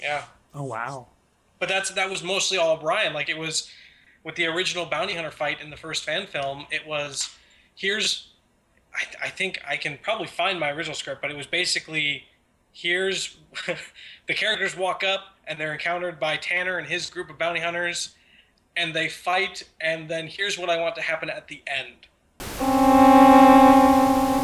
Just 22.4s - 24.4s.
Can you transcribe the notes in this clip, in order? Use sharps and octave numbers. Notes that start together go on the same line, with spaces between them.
C4 C#4